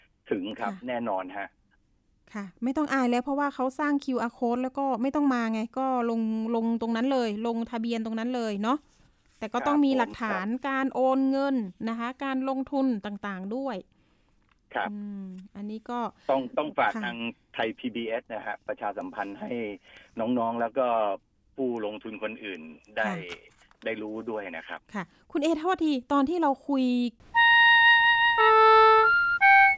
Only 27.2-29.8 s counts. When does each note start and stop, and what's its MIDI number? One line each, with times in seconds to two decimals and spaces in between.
27.34 28.48 82
28.39 29.03 69
29.03 29.37 89
29.41 29.69 79
29.41 29.72 97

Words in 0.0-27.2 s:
ถึงครับค่ะแน่นอนฮะ ค่ะ ไม่ต้องอายแล้วเพราะว่าเขาสร้าง QR code แล้วก็ไม่ต้องมาไง ก็ลง ลงตรงนั้นเลย ลงทะเบียนตรงนั้นเลยเนาะแต่ก็ต้องมีครับผมหลักฐานการโอนเงินนะคะ การลงทุนต่างๆด้วยครับอืมอันนี้ก็ต้องต้องฝากค่ะทาง ไทย PBS นะฮะประชาสัมพันธ์ให้ น้องๆ แล้วก็ผู้ลงทุนคนอื่นได้ได้รู้ด้วยนะครับ ค่ะ คุณเอโทษทีตอนที่เราคุย